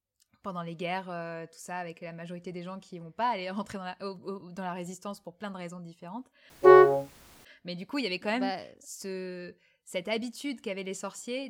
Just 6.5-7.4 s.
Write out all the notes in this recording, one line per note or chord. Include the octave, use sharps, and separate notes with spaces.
C#3 F#4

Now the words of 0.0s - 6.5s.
pendant les guerres, tout ça, avec la majorité des gens qui vont pas aller rentrer dans la, dans la résistance pour plein de raisons différentes.